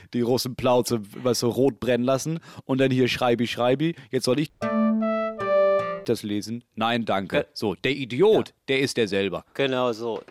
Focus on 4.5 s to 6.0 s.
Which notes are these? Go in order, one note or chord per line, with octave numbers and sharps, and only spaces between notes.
A3 D5
E5
G3 D5
F3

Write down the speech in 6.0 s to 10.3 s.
das lesen? Nein, danke. So, der Idiot, der ist der selber. genau so.